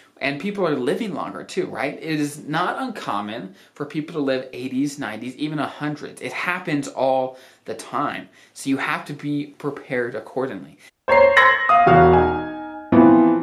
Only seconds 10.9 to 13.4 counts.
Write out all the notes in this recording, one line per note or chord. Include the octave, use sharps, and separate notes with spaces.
C5 C#5 A#5 C7
C6 E6 G#6 A#6 C#7 F#7
F5 D#6
E1 F#4 F5 F6
D#4 G#5
E3 F3 B3 C4